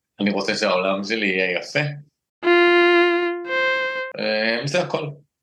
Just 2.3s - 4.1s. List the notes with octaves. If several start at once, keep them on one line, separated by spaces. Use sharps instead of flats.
F4
C5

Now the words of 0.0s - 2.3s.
אני רוצה שהעולם שלי יהיה יפה,